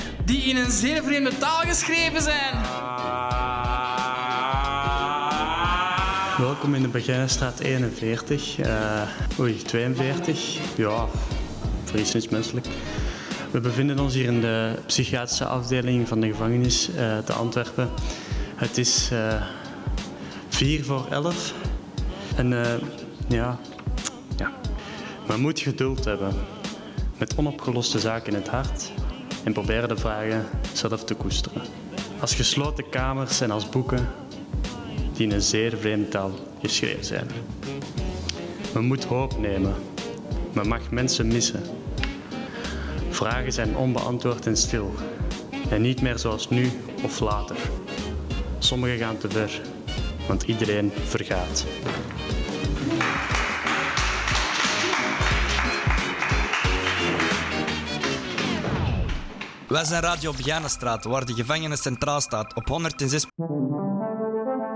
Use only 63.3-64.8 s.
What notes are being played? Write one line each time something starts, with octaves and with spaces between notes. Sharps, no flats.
E3
D3
C3
D3
G3
A3
A3
A3
C4
A3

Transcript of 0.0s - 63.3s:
die in een zeer vreemde taal geschreven zijn. Welkom in de Begijnenstraat 41. Uh, oei, 42. Ja, vreselijk menselijk. We bevinden ons hier in de psychiatrische afdeling van de gevangenis uh, te Antwerpen. Het is uh, vier voor elf. En ja, ja, men moet geduld hebben met onopgeloste zaken in het hart en proberen de vragen zelf te koesteren. Als gesloten kamers en als boeken die in een zeer vreemde taal geschreven zijn. Men moet hoop nemen. Men mag mensen missen. Vragen zijn onbeantwoord en stil. En niet meer zoals nu of later. Sommigen gaan te ver, want iedereen vergaat. Wij zijn Radio Begijnenstraat, waar de gevangenen centraal staat, op